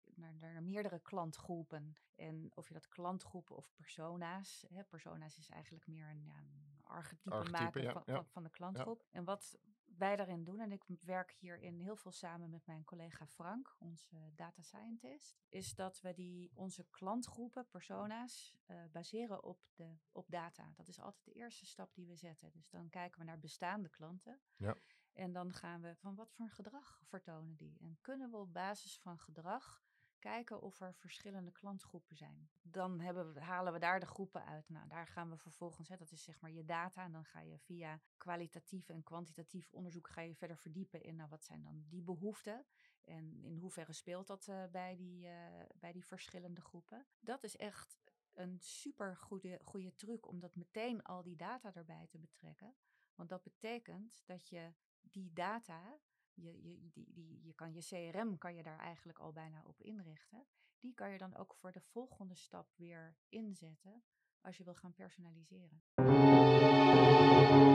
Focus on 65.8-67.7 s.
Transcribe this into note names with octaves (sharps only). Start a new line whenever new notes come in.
C3
C#3 F#4 A4 D#5 A5
C3
C#3
C3
C#3
C#3
C3
C#3
C#3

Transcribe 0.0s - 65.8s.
naar, naar meerdere klantgroepen. En of je dat klantgroepen of persona's. Hè, persona's is eigenlijk meer een, ja, een archetype, archetype maken ja, van, ja. Van, van, de klantgroep. En wat wij daarin doen, en ik werk hierin heel veel samen met mijn collega Frank, onze data scientist, is dat we die onze klantgroepen, persona's, uh, baseren op, de, op data. Dat is altijd de eerste stap die we zetten. Dus dan kijken we naar bestaande klanten. Ja. En dan gaan we van wat voor gedrag vertonen die? En kunnen we op basis van gedrag kijken of er verschillende klantgroepen zijn. Dan we, halen we daar de groepen uit. Nou, daar gaan we vervolgens, hè, dat is zeg maar je data. En dan ga je via kwalitatief en kwantitatief onderzoek ga je verder verdiepen in nou, wat zijn dan die behoeften. En in hoeverre speelt dat uh, bij, die, uh, bij die verschillende groepen. Dat is echt een super goede, goede truc om dat meteen al die data erbij te betrekken. Want dat betekent dat je die data je, je, die, die, je, kan je CRM kan je daar eigenlijk al bijna op inrichten. Die kan je dan ook voor de volgende stap weer inzetten als je wil gaan personaliseren.